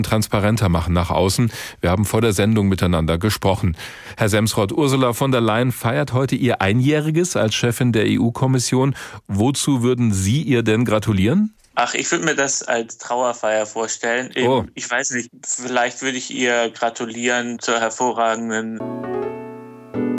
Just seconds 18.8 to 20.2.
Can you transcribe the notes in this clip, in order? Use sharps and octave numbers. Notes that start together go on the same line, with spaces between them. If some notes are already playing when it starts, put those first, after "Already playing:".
Already playing: B2 A3 C#4 E4 C#5
F#4
G#4
A4
B2 G#3 B3 D4 A4